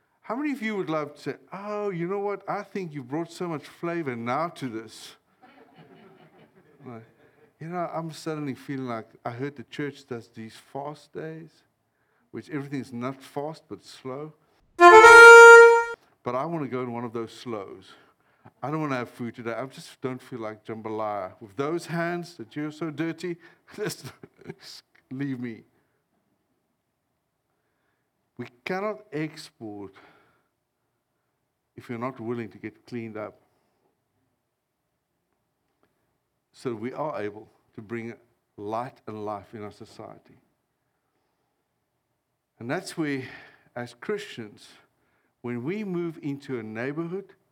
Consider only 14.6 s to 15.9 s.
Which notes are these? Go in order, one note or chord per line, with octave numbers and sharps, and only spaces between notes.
F4
A4
A#4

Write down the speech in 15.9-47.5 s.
But I want to go in one of those slows. I don't want to have food today. I just don't feel like jambalaya. With those hands that you're so dirty, just leave me. We cannot export if you're not willing to get cleaned up. So we are able to bring light and life in our society. And that's where, as Christians, when we move into a neighborhood,